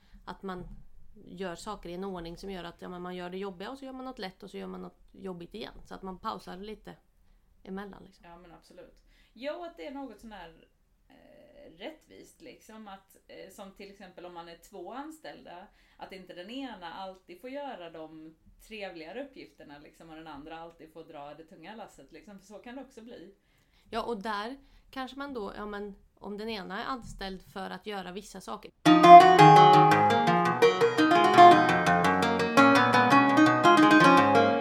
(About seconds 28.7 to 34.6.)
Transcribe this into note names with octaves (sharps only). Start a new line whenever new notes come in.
F3 D#4
F2 F4
F2 F#4
D#3 G#4
F#3
D#3
G#2
A#3
F3
B2
F#3 A#4
B2 A#4
B2 D#4
G#3 F4
F#4
B2 F4
F2 D#4
F2
F2
F#2
A#3
A#3
A#2 C#4
A#2 B3
G#3 B3
B2 C#4
B2
D#4
B2
G#3 F4
D#4
G#3
D#4
F3 C#4
G#2
A#3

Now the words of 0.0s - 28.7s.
Att man gör saker i en ordning som gör att ja, man gör det jobbiga och så gör man något lätt och så gör man något jobbigt igen. Så att man pausar lite emellan. Liksom. Ja men absolut. Ja, och att det är något sån här eh, rättvist liksom. Att, eh, som till exempel om man är två anställda, att inte den ena alltid får göra de trevligare uppgifterna liksom, och den andra alltid får dra det tunga lasset. Liksom. För så kan det också bli. Ja och där kanske man då, ja men om den ena är anställd för att göra vissa saker,